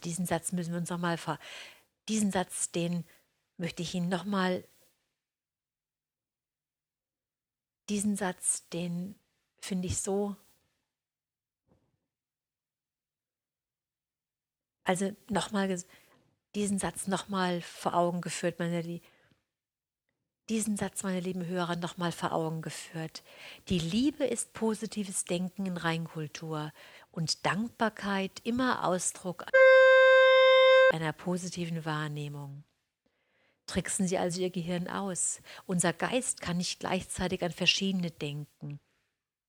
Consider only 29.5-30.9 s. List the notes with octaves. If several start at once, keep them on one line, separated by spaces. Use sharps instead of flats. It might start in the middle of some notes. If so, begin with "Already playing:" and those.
C5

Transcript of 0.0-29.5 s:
diesen Satz müssen wir uns nochmal ver diesen Satz, den möchte ich Ihnen nochmal diesen Satz, den finde ich so also nochmal diesen Satz nochmal vor Augen geführt, meine die diesen Satz, meine lieben Hörer, nochmal vor Augen geführt. Die Liebe ist positives Denken in Reinkultur und Dankbarkeit immer Ausdruck